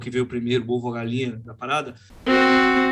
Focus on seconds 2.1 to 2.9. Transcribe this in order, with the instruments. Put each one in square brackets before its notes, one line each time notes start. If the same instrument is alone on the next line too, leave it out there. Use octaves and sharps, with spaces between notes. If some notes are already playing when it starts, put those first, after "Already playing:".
[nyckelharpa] C4 F#4